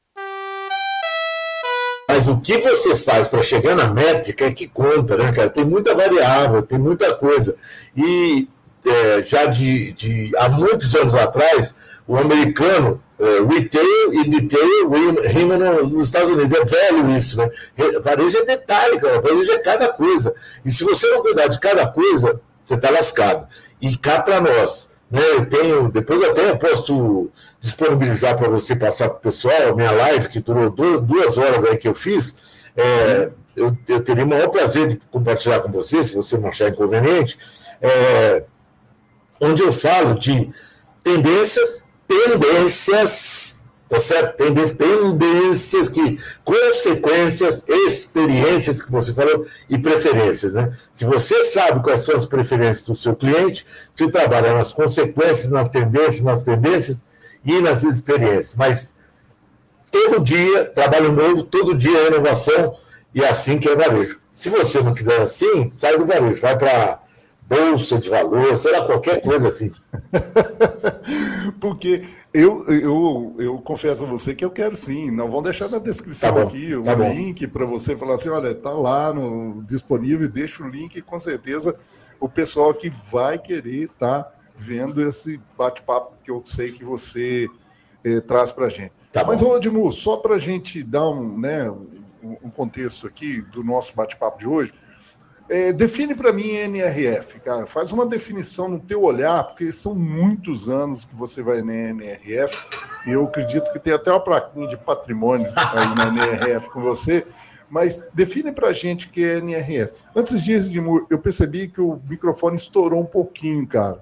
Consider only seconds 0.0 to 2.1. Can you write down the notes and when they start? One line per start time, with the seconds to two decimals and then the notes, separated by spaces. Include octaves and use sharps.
0.17 G4
0.70 G5
1.03 E5
1.63 B4